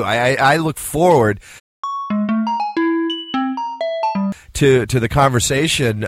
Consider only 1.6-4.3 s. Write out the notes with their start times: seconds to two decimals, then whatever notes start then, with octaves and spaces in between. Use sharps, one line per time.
1.84 C#6
2.10 G#3
2.29 A3
2.47 A#5
2.60 G#5
2.77 E4
3.10 F#7
3.34 C4
3.57 A#5
3.81 E5
4.03 A5
4.15 G3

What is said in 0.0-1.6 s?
I, I, look forward